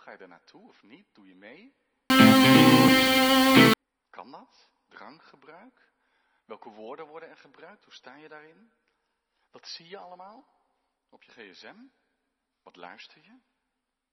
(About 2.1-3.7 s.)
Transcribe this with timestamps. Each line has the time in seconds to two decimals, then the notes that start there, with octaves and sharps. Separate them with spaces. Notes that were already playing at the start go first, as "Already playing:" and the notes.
Already playing: C4
2.20 A2 C3
2.44 C3
2.54 B2 D#3
2.88 C4
3.56 C3 E3 A3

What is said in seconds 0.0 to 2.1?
Ga je er naartoe of niet? Doe je mee?